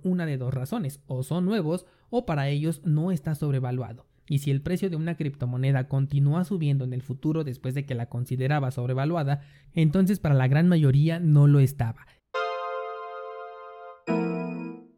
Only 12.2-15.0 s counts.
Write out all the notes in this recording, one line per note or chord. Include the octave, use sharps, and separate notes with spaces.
A4 C5 F5 C6 D#6 F6
F3 A3 B3 E4 A#4 D#7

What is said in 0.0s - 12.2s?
una de dos razones, o son nuevos o para ellos no está sobrevaluado. Y si el precio de una criptomoneda continúa subiendo en el futuro después de que la consideraba sobrevaluada, entonces para la gran mayoría no lo estaba.